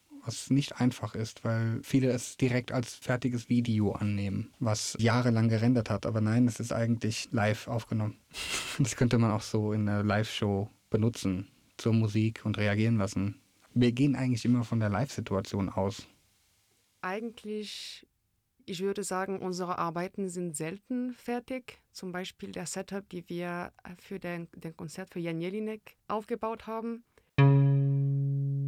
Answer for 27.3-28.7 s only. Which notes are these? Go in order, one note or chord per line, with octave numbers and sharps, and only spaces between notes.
C#3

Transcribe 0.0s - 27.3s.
was nicht einfach ist, weil viele es direkt als fertiges Video annehmen, was jahrelang gerendert hat. Aber nein, es ist eigentlich live aufgenommen. Das könnte man auch so in einer Live-Show benutzen, zur Musik und reagieren lassen. Wir gehen eigentlich immer von der Live-Situation aus. Eigentlich, ich würde sagen, unsere Arbeiten sind selten fertig. Zum Beispiel der Setup, die wir für den, den Konzert für Jan Jelinek aufgebaut haben